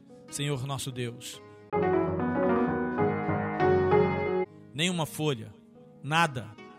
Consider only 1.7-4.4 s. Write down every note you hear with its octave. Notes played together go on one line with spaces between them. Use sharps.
G#1 F#2 E3 G#4
F#4
E4
G#1 F#2 E3
B3
D#2 D#3 F#3 C#4
B3
A#3
B3
D#2 D#3 F#3
G#1 G#2 D#3 G#4
G#1 G#2 D#3
F#1 F#2 D#3 G#3 F#4
F#1 F#2 D#3 G#3 G#4
F#3